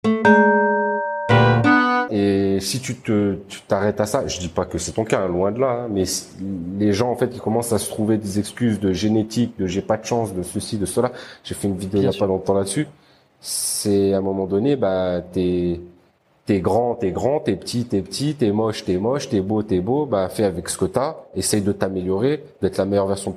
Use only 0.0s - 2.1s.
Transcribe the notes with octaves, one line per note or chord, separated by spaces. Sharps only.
A3
G#3 D5 A#5 G6
D2 A#2 G3 B4
B3 D4